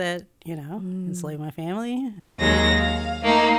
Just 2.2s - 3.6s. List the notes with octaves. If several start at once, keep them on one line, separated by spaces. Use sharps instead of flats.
D#2 F#3 G#3 A#6
F5
A3 A#3 D#4